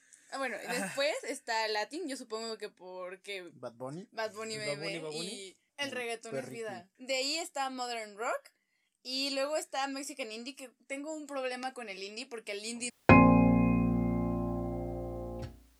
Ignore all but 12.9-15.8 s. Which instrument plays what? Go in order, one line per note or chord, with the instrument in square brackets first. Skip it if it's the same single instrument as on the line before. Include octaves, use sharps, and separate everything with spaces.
[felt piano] A#1 C4 G#5 C6 C7 D#7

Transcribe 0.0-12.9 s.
Ah, bueno, y después está Latin, yo supongo que porque Bad Bunny. Bad Bunny Bad bebé Bunny, Bad Bunny. y el reggaetón es vida. De ahí está Modern Rock y luego está Mexican Indie que tengo un problema con el indie porque el indie